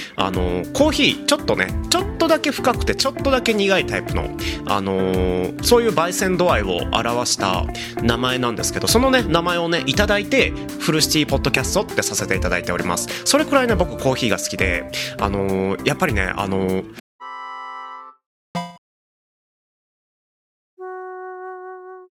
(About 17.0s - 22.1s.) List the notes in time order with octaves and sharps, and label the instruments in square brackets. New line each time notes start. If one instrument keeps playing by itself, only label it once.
[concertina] C4 G4 A4 [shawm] B5
[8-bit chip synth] F3 F5 B5
[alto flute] F#4